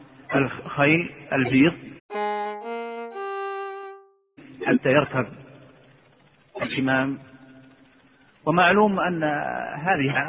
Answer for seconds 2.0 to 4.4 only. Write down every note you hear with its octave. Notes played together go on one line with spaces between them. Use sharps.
G#3
A#3
G4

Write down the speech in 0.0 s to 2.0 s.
الخيل البيض